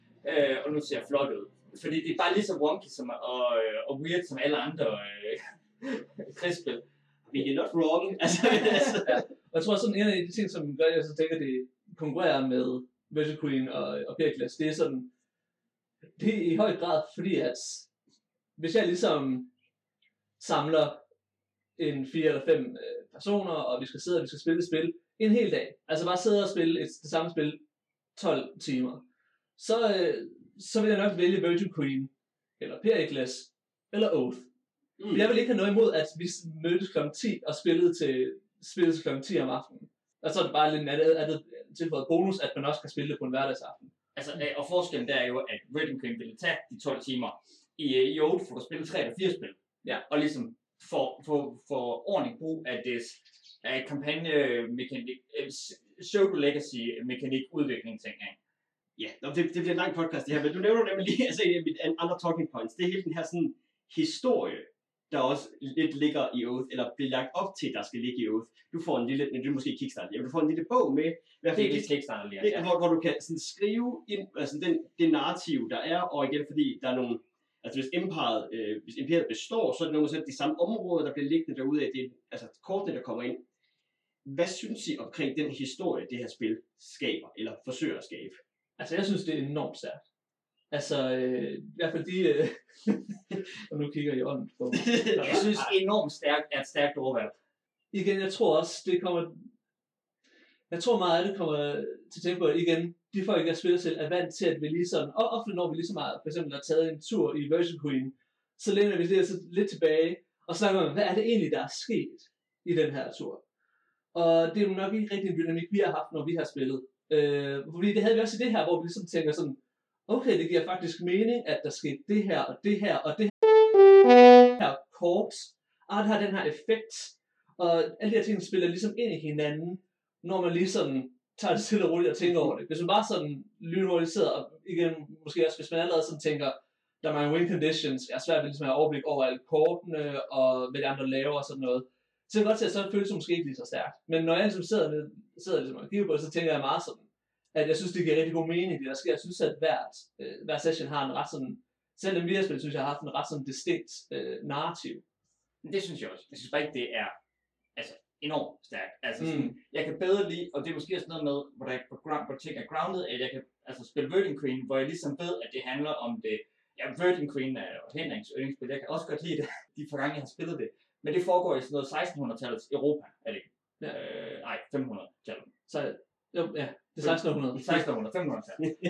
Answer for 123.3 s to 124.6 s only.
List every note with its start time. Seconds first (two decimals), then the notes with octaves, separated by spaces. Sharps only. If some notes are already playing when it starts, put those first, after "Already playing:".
123.43 A4
123.74 G4
124.04 B3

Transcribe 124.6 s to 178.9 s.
her korps, og det har den her effekt, og alle de her ting spiller ligesom ind i hinanden, når man lige sådan tager det stille og roligt og tænker over det. Hvis man bare sådan lynhurtigt sidder, og igen, måske også hvis man allerede sådan tænker, der er mange win conditions, jeg er svært ved ligesom at have overblik over alle kortene, og hvad de andre laver og sådan noget. Så det godt til, at så føles det måske ikke lige så stærkt. Men når jeg ligesom sidder, med, sidder ligesom og kigger på det, så tænker jeg meget sådan, at jeg synes, det giver rigtig god mening, det der sker. Jeg synes, at hvert, øh, hver session har en ret sådan, selv den vi har spillet, synes jeg har haft en ret sådan distinkt øh, narrativ. Men Det synes jeg også. Jeg synes bare ikke, det er altså, enormt stærkt. Altså, Mm. sådan, jeg kan bedre lide, og det er måske også noget med, hvor, der, hvor, ground, hvor ting er grounded, at jeg kan altså, spille Virgin Queen, hvor jeg ligesom ved, at det handler om det. Ja, Virgin Queen er jo Henriks yndlingsspil. Jeg kan også godt lide det, de par gange, jeg har spillet det. Men det foregår i sådan noget 1600-tallets Europa, er det ikke? Ja. Øh, nej, 500-tallet. Så jo, ja, det er 1600. 1600, 500-tallet.